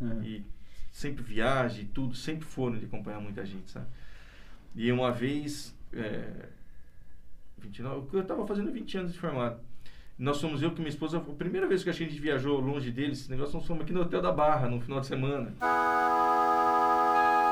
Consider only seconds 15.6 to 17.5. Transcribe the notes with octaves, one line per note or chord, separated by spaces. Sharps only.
B3 E4 G#4 F#5
G#5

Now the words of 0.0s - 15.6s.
É. E sempre viagem, tudo, sempre foram de acompanhar muita gente, sabe? E uma vez, é, 29, eu estava fazendo 20 anos de formado. Nós fomos eu com minha esposa, a primeira vez que a gente viajou longe deles, esse negócio, nós fomos aqui no Hotel da Barra, no final de semana.